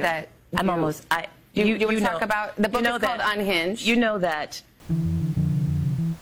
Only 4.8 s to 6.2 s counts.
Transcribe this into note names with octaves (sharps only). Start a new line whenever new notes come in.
D3 E3
F2
D3
F2 D3 F3
C3
F2
C3
E3